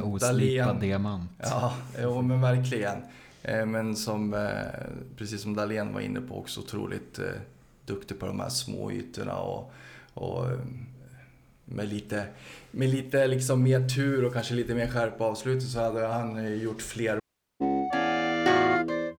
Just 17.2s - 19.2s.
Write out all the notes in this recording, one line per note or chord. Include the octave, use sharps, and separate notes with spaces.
C#2 F#5
E2 C#4 D5 F5
A2 F4 F#4
C5 D5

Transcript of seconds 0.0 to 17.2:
som oslipad Dahlén diamant. Ja, jo, men verkligen. Eh, Men som, eh, precis som Dahlén var inne på, också otroligt eh, duktig på de här små ytorna och, och eh, med lite, med lite liksom mer tur och kanske lite mer skärpa avslutet så hade han eh, gjort fler